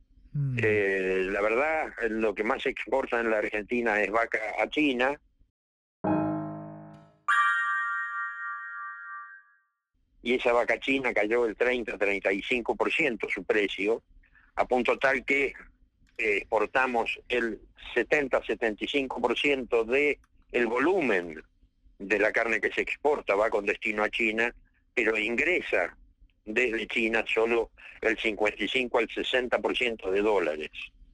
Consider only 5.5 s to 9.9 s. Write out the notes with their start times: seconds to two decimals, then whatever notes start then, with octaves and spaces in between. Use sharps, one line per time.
6.04 G#1 D#4 G#5
7.28 D6 F6 G6 G#6 A#6